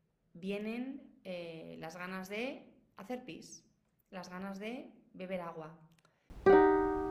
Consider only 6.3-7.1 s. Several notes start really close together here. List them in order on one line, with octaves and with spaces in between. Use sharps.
G4 F#5 D#4